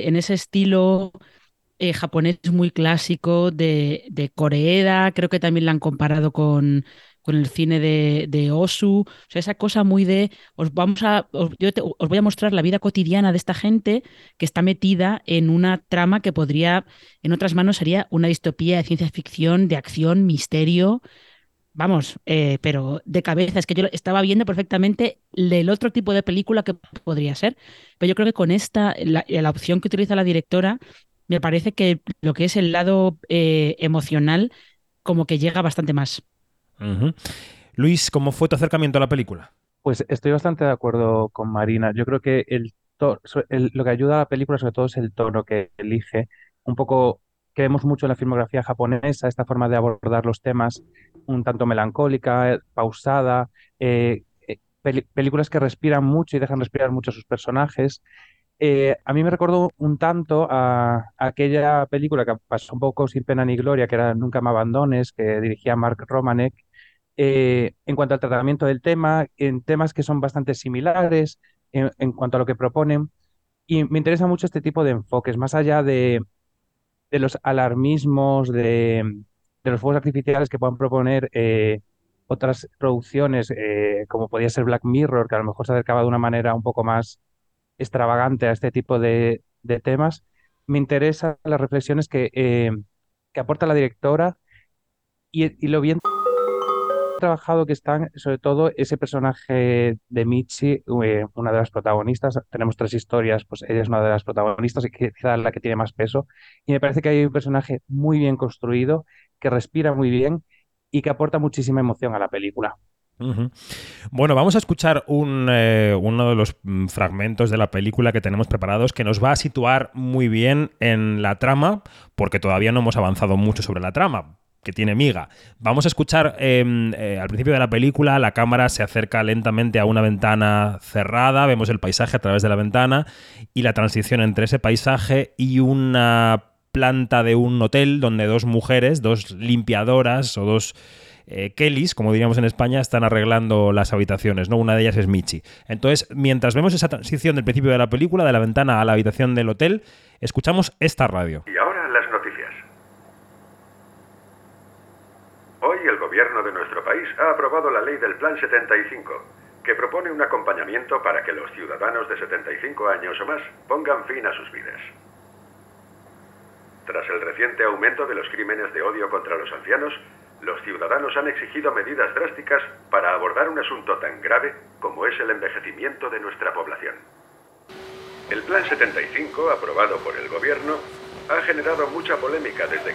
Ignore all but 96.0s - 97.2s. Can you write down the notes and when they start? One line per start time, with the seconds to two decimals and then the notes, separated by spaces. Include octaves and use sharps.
96.05 G4 D#6
96.26 B4
96.37 E6
96.48 G4
96.62 C#6
96.68 G4 D#6
96.90 C#5